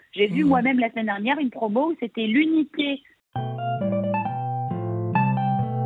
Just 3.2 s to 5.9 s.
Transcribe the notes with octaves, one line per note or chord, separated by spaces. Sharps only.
B2 A3 G5
F5
A2 G3 D5
D5
D5
A5
B2 G3 G5
A2 F3 A3
C3 G3 A5
G5
B2 A3